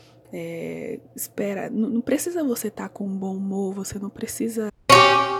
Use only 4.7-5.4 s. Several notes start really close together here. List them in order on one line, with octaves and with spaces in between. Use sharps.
C#4 F#4 G4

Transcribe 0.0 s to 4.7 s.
É, espera, não, não, precisa você estar tá com um bom humor, você não precisa